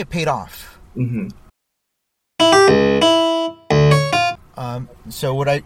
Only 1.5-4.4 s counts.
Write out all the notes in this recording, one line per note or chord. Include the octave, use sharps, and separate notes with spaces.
E4
G4
C#2
E4
D2
C#5
F4